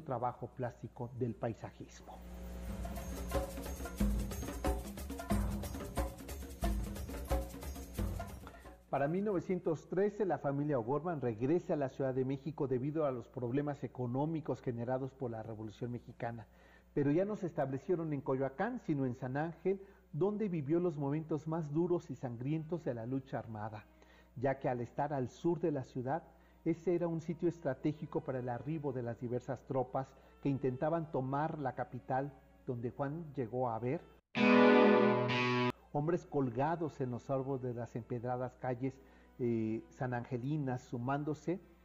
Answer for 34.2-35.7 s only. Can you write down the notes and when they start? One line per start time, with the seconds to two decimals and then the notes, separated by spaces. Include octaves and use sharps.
34.37 B2 G#3 B3 D4
35.29 B2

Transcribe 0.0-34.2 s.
trabajo plástico del paisajismo. Para 1913 la familia O'Gorman regresa a la Ciudad de México debido a los problemas económicos generados por la Revolución Mexicana, pero ya no se establecieron en Coyoacán, sino en San Ángel, donde vivió los momentos más duros y sangrientos de la lucha armada, ya que al estar al sur de la ciudad, ese era un sitio estratégico para el arribo de las diversas tropas que intentaban tomar la capital, donde Juan llegó a ver